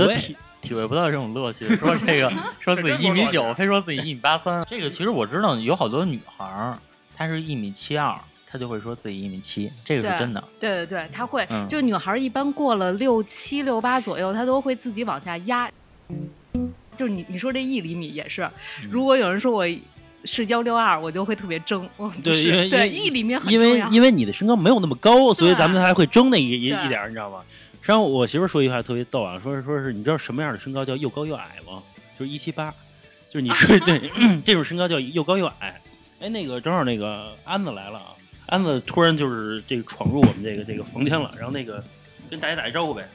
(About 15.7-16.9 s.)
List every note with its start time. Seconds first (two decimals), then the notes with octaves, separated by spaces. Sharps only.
16.10 D3 F3
16.55 F2 B3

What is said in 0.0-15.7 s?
我就体体会不到这种乐趣， 说这个 说自己一米九，非说自己一米八三。这个其实我知道有好多女孩儿，她是一米七二，她就会说自己一米七，这个是真的。对对对，她会，嗯就女孩一般过了六七六八左右，她都会自己往下压。